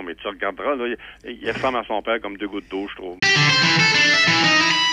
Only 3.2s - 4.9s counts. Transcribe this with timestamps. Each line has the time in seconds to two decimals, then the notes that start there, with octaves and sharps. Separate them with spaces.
3.23 G4
3.35 D3
3.50 C5
3.62 E3
3.80 A4
3.95 D4
4.14 E5
4.28 E3
4.44 D#4
4.60 E4
4.71 B5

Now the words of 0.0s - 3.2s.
Mais tu regarderas, là, il, il ressemble à son père comme deux gouttes d'eau, je trouve.